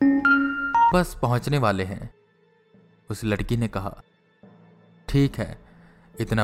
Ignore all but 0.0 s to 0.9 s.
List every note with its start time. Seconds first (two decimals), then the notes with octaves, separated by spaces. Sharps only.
0.02 C#4
0.25 F6
0.75 A#5